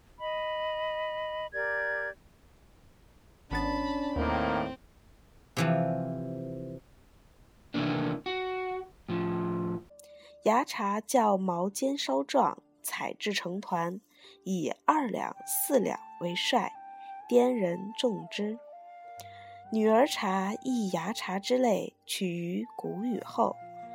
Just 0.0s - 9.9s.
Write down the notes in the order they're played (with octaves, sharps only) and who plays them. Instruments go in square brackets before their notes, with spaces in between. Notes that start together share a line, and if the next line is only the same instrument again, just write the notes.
[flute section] D#5 B5
G4 A#4 D5 G#6
[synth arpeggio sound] G#1 B3 A6 [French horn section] C#4 D4 [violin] A5 B5
[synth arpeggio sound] D#2 [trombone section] A2 D#3 A#3 [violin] C4
[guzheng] C3 E3 F3
[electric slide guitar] C3 D#3 E3 A3 A#3 D4
F#4
A2 F3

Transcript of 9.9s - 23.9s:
芽茶较毛尖稍壮，采制成团。”以二两、四两为帅，滇人种之。女儿茶亦芽茶之类，取于谷雨后，